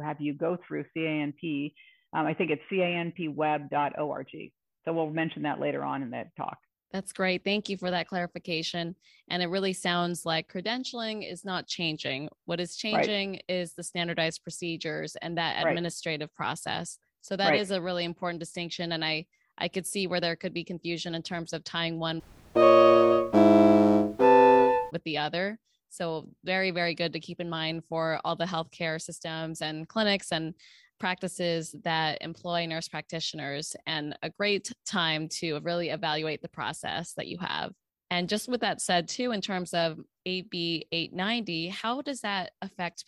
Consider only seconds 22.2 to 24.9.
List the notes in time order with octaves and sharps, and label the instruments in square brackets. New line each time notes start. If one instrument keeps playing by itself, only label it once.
[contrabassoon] A#2 [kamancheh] C#5 D#5
[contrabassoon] G#2 [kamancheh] E4
[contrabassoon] C3 [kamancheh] B4 A5